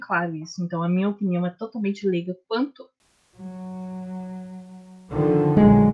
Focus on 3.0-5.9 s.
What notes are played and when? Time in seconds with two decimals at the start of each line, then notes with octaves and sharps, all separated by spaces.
3.36 F#3
5.10 D3 D#3 F3
5.57 A#1 F#3 G#3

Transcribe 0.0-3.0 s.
claro isso. Então, a minha opinião é totalmente leiga quanto